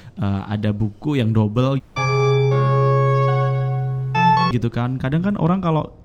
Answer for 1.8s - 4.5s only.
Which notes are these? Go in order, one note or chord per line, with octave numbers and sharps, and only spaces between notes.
C3 G#4 G#5 D6
G#3 F4 C#5
F#5
F3 A5
G3 B4 C#6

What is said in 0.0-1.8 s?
eh, ada buku yang double